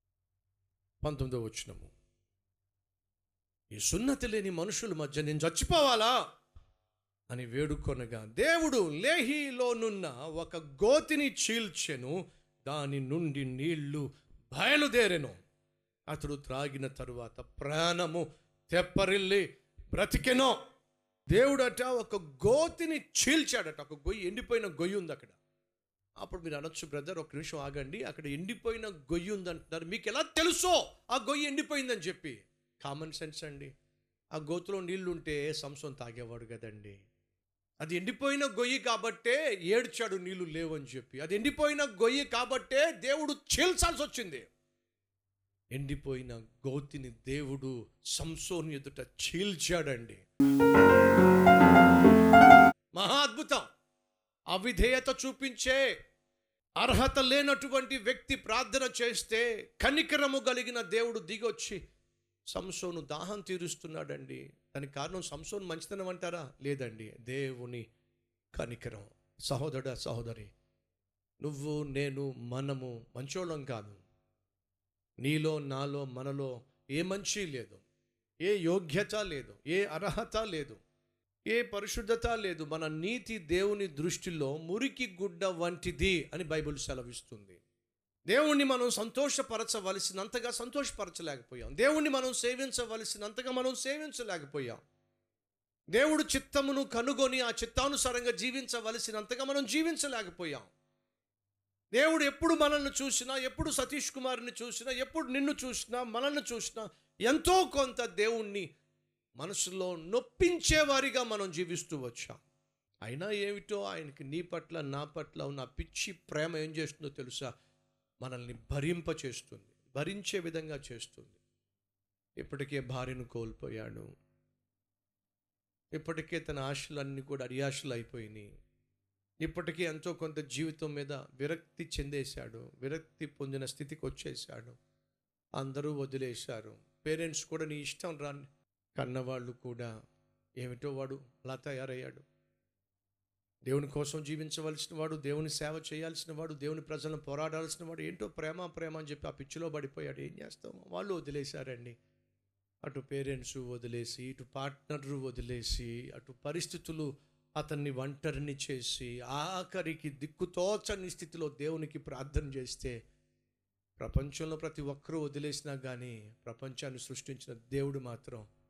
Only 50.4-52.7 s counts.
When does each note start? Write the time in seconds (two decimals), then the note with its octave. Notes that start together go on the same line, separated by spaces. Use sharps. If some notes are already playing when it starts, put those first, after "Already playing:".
Already playing: C#3
50.60 A#4
50.74 F#1 A#4
50.89 C5
51.17 F#3
51.46 F5
51.60 F2
51.75 F5
52.04 A3
52.33 F5
52.41 F#5
52.50 F5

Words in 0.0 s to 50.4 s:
పంతొమ్మిదో వచ్చినము ఈ సున్నతి లేని మనుషుల మధ్య నేను చచ్చిపోవాలా? అని వేడుకొనగా దేవుడు లేహిలోనున్న ఒక గోతిని చీల్చెను దాని నుండి నీళ్ళు బయలుదేరెను. అతడు త్రాగిన తరువాత ప్రాణము తెప్పరిల్లి బ్రతికెనో. దేవుడట ఒక గోతిని చీల్చాడట ఒక గొయ్యి ఎండిపోయిన గొయ్యి ఉంది అక్కడ. అప్పుడు మీరు అనొచ్చు బ్రదర్ ఒక నిమిషం ఆగండి అక్కడ ఎండిపోయిన గొయ్యి ఉందంటున్నారు మీకు ఎలా తెలుసో ఆ గొయ్యి ఎండిపోయిందని చెప్పి. కామన్ సెన్స్ అండి. ఆ గోతులో నీళ్ళుంటే సంసం తాగేవాడు కదండి. అది ఎండిపోయిన గొయ్యి కాబట్టే ఏడ్చాడు నీళ్ళు లేవని చెప్పి. అది ఎండిపోయిన గొయ్యి కాబట్టే దేవుడు చీల్చాల్సి వచ్చింది ఎండిపోయిన గోతిని దేవుడు సంసోని ఎదుట చీల్చాడండి.